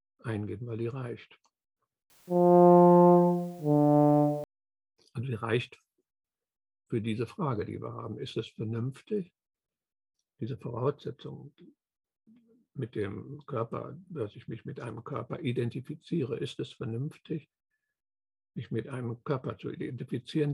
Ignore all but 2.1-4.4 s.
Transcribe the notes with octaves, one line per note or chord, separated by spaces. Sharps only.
F3
D3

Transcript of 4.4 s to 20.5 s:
Also die reicht für diese Frage, die wir haben. Ist es vernünftig, diese Voraussetzung, mit dem Körper, dass ich mich mit einem Körper identifiziere. Ist es vernünftig, mich mit einem Körper zu identifizieren?